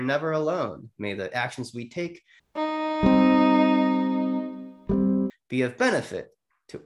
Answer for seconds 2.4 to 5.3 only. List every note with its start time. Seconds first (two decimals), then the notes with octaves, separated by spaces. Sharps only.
2.55 D#4
3.03 G3 A#3 C4
4.89 G3 G#3 C4